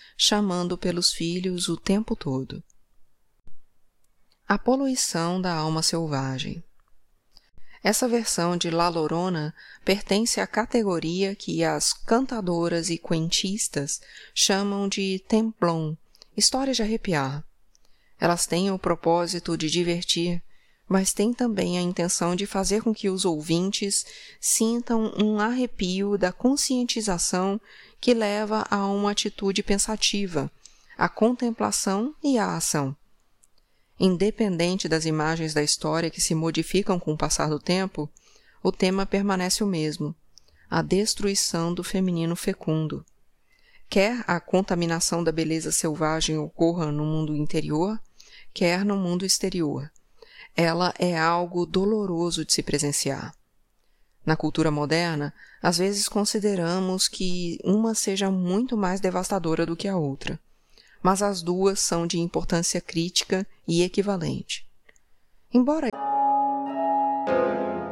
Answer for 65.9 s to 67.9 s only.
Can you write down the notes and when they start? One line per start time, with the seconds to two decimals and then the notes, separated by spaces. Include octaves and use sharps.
65.93 C#3 G#4 D5
66.66 E5 G#5 A#5
67.27 F2 F3 G#3 B4 C5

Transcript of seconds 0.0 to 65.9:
chamando pelos filhos o tempo todo. A poluição da alma selvagem. Essa versão de La Lorona pertence à categoria que as cantadoras e quentistas chamam de templon, história de arrepiar. Elas têm o propósito de divertir, mas tem também a intenção de fazer com que os ouvintes sintam um arrepio da conscientização que leva a uma atitude pensativa, à contemplação e à ação. Independente das imagens da história que se modificam com o passar do tempo, o tema permanece o mesmo: a destruição do feminino fecundo. Quer a contaminação da beleza selvagem ocorra no mundo interior, quer no mundo exterior ela é algo doloroso de se presenciar. Na cultura moderna, às vezes consideramos que uma seja muito mais devastadora do que a outra, mas as duas são de importância crítica e equivalente. Embora